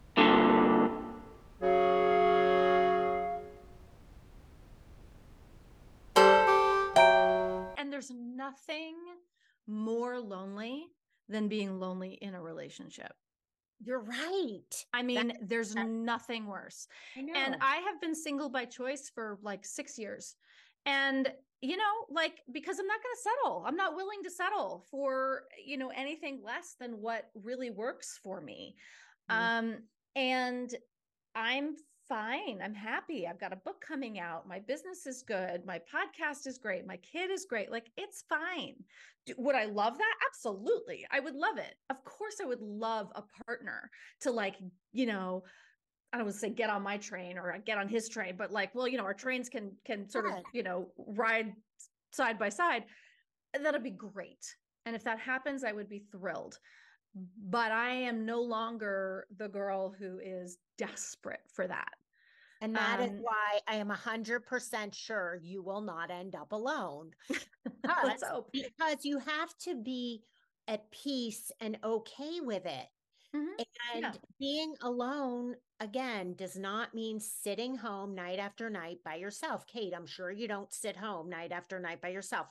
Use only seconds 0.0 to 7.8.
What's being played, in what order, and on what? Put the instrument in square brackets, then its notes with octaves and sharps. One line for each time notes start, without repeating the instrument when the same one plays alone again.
[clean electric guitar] G2 A#2 D3
[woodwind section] C#3 F#3 F#4 G#4 F5
[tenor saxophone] G3 [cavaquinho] A4 C5
[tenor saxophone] G4
[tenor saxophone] F#3 [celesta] E5 A#5 D7 [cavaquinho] G5